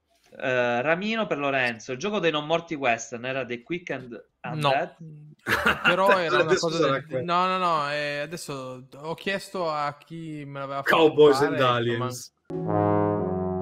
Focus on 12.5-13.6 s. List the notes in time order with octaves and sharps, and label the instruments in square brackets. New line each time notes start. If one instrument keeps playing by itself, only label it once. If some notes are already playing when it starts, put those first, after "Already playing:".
Already playing: [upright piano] E3 C#4 F#4
[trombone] G#2
F#2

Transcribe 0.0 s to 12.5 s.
Ramino per Lorenzo, il gioco dei non morti western era The Quick and Undead? No, però era una cosa del... no no no eh, adesso ho chiesto a chi me l'aveva fatto Cowboys and Aliens